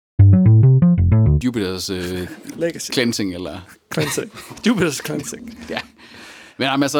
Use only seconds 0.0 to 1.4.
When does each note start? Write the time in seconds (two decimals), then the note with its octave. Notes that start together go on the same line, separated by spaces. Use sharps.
0.19 G2
0.33 F#3
0.46 A2
0.63 C3
0.82 F3
0.98 F1
1.12 A2
1.26 D2